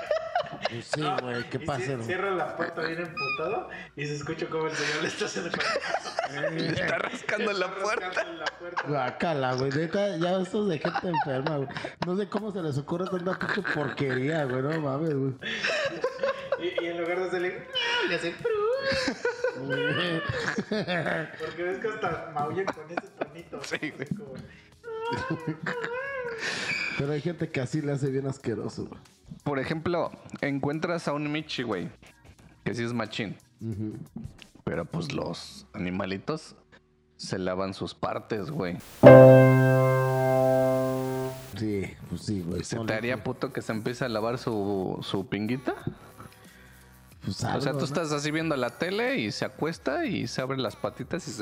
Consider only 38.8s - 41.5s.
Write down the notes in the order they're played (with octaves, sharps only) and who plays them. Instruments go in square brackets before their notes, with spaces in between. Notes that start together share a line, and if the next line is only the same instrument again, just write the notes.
[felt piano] C3 C5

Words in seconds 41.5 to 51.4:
Sí, pues sí, güey. ¿Se te haría puto que se empiece a lavar su, su pinguita? Pues o sea, tú ¿no? estás así viendo la tele y se acuesta y se abre las patitas y se